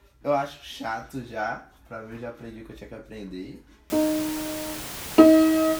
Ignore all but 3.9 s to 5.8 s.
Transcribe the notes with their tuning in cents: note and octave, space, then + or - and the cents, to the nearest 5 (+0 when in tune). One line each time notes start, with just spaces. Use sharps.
D#4 -10
D#4 +35